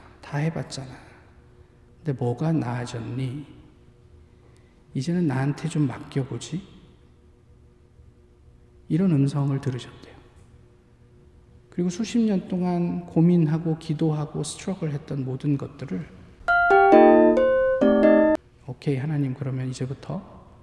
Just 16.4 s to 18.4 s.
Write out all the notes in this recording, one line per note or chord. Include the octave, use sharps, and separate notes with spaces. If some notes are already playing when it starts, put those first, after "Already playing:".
F5 F6
G4 G5
A#3 D#4 F4 A4 D#5
C5
A3 C4 D#4 G4 D5
D#4 D#5